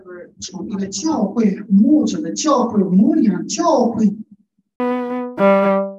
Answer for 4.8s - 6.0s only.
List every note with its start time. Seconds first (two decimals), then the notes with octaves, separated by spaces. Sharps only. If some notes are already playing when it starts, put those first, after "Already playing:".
Already playing: B3
5.39 G3